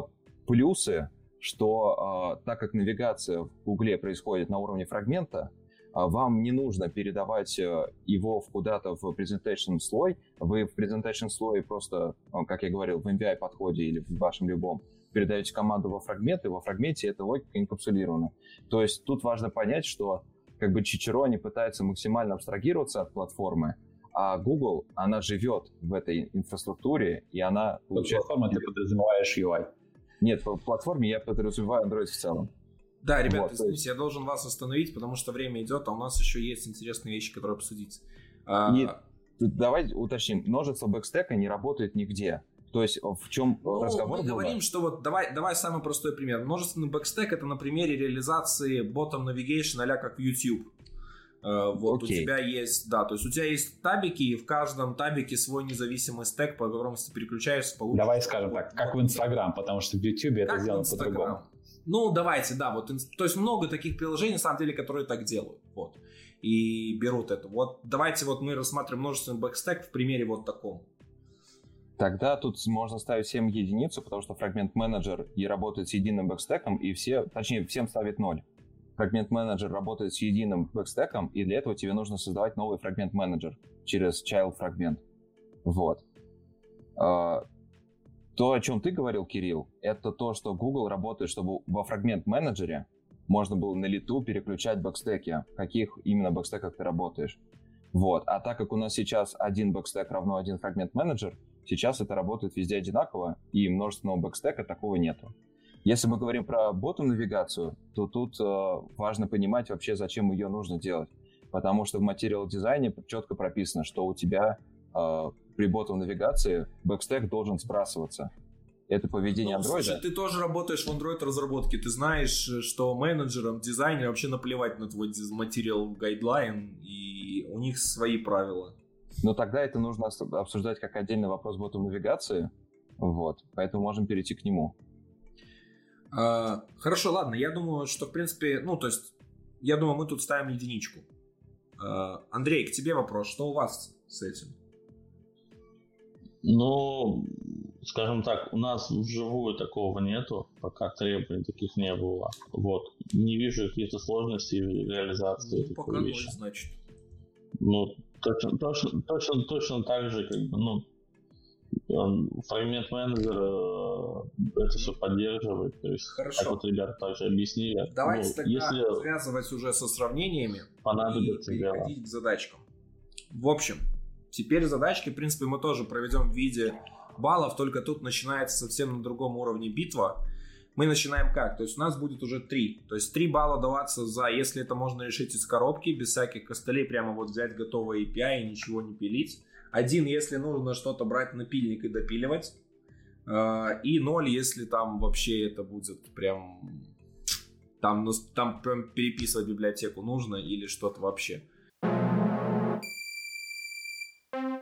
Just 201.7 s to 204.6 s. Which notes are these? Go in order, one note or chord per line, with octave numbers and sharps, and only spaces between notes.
B2 F3 F#3 G#3 A3
D7
C4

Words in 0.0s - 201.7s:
Плюсы, что так как навигация в Гугле происходит на уровне фрагмента, вам не нужно передавать его куда-то в presentation слой. Вы в presentation слое просто, как я говорил, в MVI подходе или в вашем любом, передаете команду во фрагмент, и во фрагменте эта логика инкапсулирована. То есть тут важно понять, что как бы Чичерони пытается максимально абстрагироваться от платформы, а Google, она живет в этой инфраструктуре, и она... Получает... Платформа ты подразумеваешь UI. Нет, по платформе я подразумеваю Android в целом. Да, ребята, вот, извините, есть... я должен вас остановить, потому что время идет, а у нас еще есть интересные вещи, которые обсудить. Нет, а... давай уточним. Множество backstack а не работает нигде. То есть в чем ну, разговор? Мы был? говорим, что вот давай, давай самый простой пример. Множественный backstack это на примере реализации bottom navigation а как в YouTube. Э, вот okay. у тебя есть, да, то есть у тебя есть табики, и в каждом табике свой независимый стек, по которому ты переключаешься, получишь. Давай скажем так, как в Инстаграм, потому что в YouTube это сделано по-другому. Ну, давайте, да, вот, то есть много таких приложений, на самом деле, которые так делают, вот, и берут это. Вот давайте вот мы рассматриваем множественный backstack в примере вот таком. Тогда тут можно ставить всем единицу, потому что fragment manager и работает с единым backstack ом, и все, точнее, всем ставит ноль. Fragment manager работает с единым backstack ом, и для этого тебе нужно создавать новый fragment manager через child fragment. Вот. А, то, о чем ты говорил, Кирилл, это то, что Google работает, чтобы во fragment manager е можно было на лету переключать backstack и, каких именно backstack ах ты работаешь. Вот. А так как у нас сейчас один backstack равно один fragment manager, Сейчас это работает везде одинаково, и множественного backstack а такого нету. Если мы говорим про bottom навигацию, то тут э, важно понимать вообще, зачем ее нужно делать. Потому что в material design е четко прописано, что у тебя э, при bottom-навигации back stack должен сбрасываться. Это поведение ну, Android. Слушай, ты тоже работаешь в Android разработке. Ты знаешь, что менеджерам, дизайнерам вообще наплевать на твой material guideline, и у них свои правила. Но тогда это нужно обсуждать как отдельный вопрос bottom навигации. Вот, поэтому можем перейти к нему. А, хорошо, ладно. Я думаю, что в принципе, ну, то есть, я думаю, мы тут ставим единичку. А, Андрей, к тебе вопрос. Что у вас с этим? Ну, скажем так, у нас вживую такого нету, пока требований таких не было. Вот. Не вижу каких-то сложностей в реализации. Ну, пока ноль, значит. Ну, точно, точно, точно, точно так же, как бы, ну, фрагмент менеджер э, это все поддерживает. То есть, Хорошо. как вот ребята также объяснили. Давайте ну, тогда если связывать уже со сравнениями понадобится и переходить к задачкам. В общем, теперь задачки, в принципе, мы тоже проведем в виде баллов, только тут начинается совсем на другом уровне битва мы начинаем как? То есть у нас будет уже 3. То есть 3 балла даваться за, если это можно решить из коробки, без всяких костылей, прямо вот взять готовое API и ничего не пилить. Один, если нужно что-то брать напильник и допиливать. А, и 0, если там вообще это будет прям... Там, ну, там прям переписывать библиотеку нужно или что-то вообще.